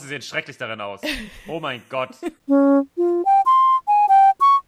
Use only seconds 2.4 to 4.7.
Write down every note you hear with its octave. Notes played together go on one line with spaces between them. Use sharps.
C#4
F4
G5
C6
G#5
G5
C#6